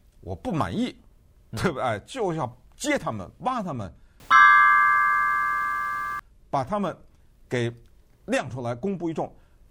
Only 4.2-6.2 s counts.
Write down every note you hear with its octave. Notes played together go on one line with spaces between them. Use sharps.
C6 D6 E6 G6 G#6 C7